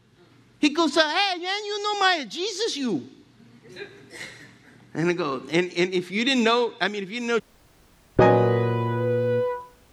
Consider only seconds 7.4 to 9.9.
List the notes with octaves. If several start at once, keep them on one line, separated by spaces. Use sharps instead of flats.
A#2 F#3 B4 D#5 G#5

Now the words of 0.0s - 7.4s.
He goes, hey, man, you know my Jesus, you. And I go, and, and if you didn't know, I mean, if you didn't know